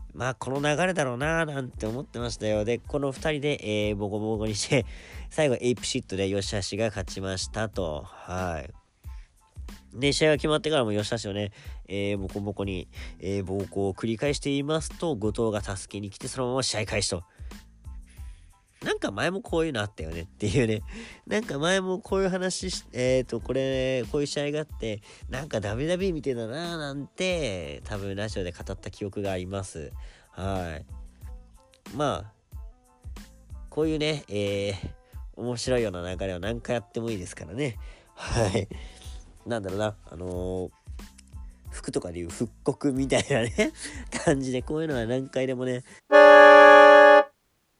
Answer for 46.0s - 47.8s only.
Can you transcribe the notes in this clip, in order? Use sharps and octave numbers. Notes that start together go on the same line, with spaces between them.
D4 G#4 C#5 D5 G#5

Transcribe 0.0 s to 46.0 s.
まあ、この流れだろうななんて思ってましたよ。で、この二人で、えー、ボコボコにして最後、エイプシットで吉橋が勝ちましたと。はい。で、試合が決まってからも吉橋をね、えー、ボコボコに、えー、暴行を繰り返していますと、後藤が助けに来て、そのまま試合開始と。なんか前もこういうのあったよねっていうね。なんか前もこういう話し、えっ、ー、と、これ、こういう試合があって、なんかダメダメ見てたなーなんて、多分ラジオで語った記憶があります。はい。まあ、こういうね、えー、面白いような流れは何回やってもいいですからね。はい。なんだろうな、あのー、服とかでいう復刻みたいなね感じで、こういうのは何回でもね、